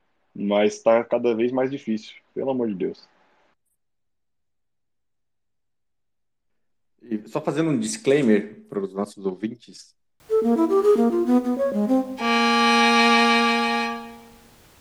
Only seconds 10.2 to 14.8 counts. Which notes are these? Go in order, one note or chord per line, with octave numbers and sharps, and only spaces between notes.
A4
A#3
E4
G4
G#4
A#3
F4
B3
B3
C#5
G#3
C4
A#3 G#5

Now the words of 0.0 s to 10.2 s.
Mas está cada vez mais difícil, pelo amor de Deus. Só fazendo um disclaimer para os nossos ouvintes,